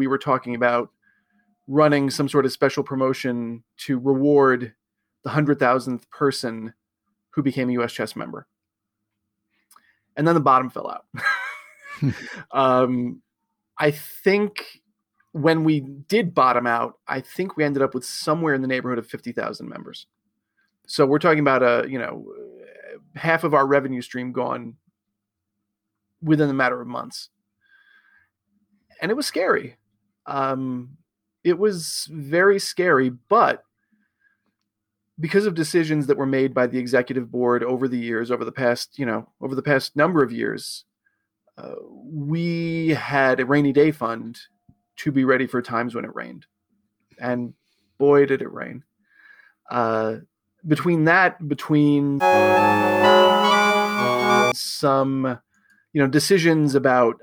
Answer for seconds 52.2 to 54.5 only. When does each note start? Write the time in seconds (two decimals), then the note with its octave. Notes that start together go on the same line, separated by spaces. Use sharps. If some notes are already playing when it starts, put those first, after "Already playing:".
Already playing: F#3 G#5
52.32 G#2
52.56 G#2 A5
52.79 F#3
53.03 G#3 B5
53.27 G#3
53.44 C#6
53.50 G#3 D6
53.74 G#3
53.98 B2 C#6
54.18 G#3 C#6
54.29 D6